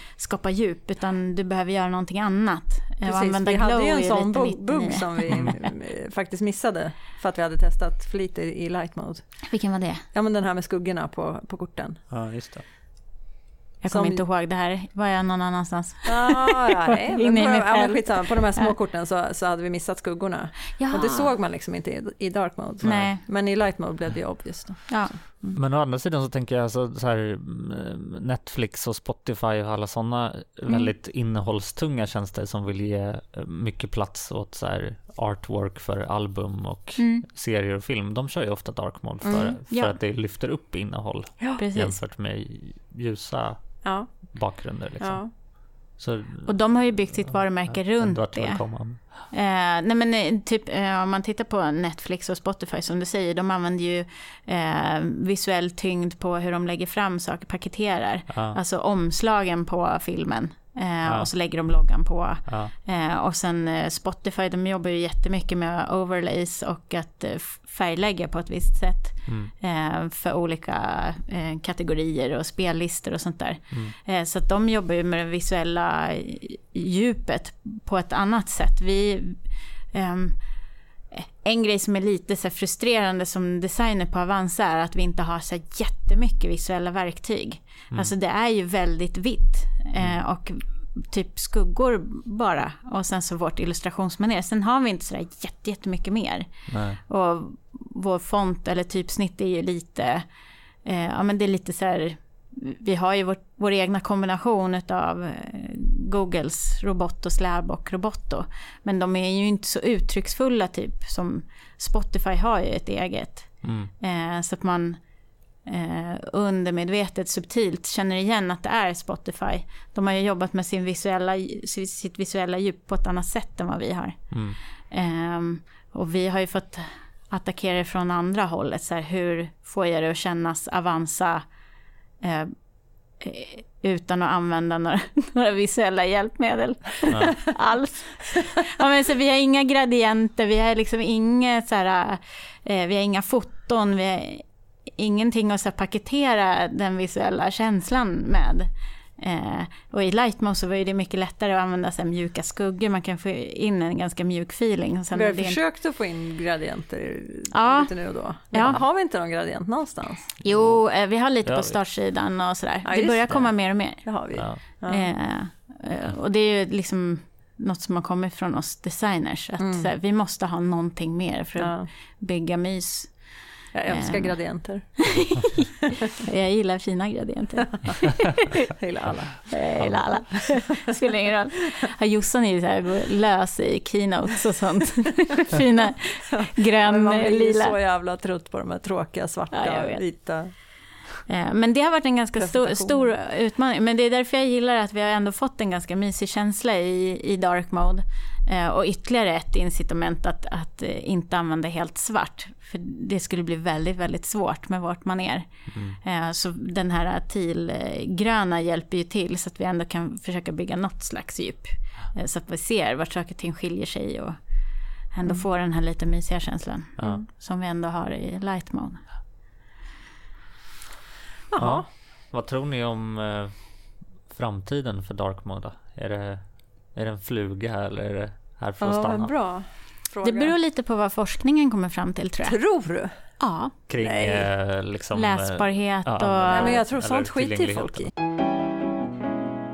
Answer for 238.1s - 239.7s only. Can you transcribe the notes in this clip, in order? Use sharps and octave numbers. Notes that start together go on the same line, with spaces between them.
E3 G#5
G3 C#4 E4 G5
E3 E5
G3 C#4 E4
B2
G#3 C#4 E4
B2